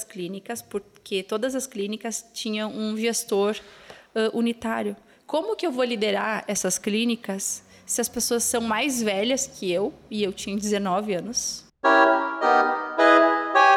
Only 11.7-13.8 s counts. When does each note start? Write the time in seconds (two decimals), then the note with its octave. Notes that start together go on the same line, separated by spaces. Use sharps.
11.84 C#4 E4 G4 A#4 C#5
12.41 B3 D#4 G4 A#4 D#5
12.98 E4 G#4 B4 D#5
13.54 G4 C#5 G#5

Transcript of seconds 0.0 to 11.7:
clínicas, porque todas as clínicas tinham um gestor ãh, unitário. Como que eu vou liderar essas clínicas se as pessoas são mais velhas que eu, e eu tinha 19 anos,